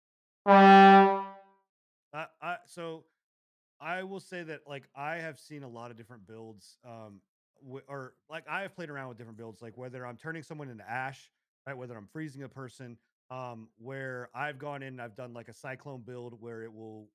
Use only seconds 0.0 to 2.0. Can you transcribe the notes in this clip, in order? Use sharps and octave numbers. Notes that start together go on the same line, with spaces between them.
G3